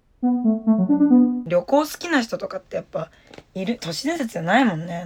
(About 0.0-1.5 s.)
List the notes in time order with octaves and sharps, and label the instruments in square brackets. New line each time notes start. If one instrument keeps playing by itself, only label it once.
[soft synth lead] B3
A3
A3
F#3
D4
D4
B3